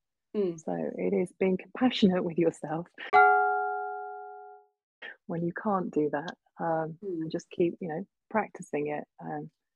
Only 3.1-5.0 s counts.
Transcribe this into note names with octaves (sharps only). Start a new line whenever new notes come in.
G#4 F#5 G#5 F6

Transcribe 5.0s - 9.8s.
when you can't do that um, mm. and just keep you know practicing it and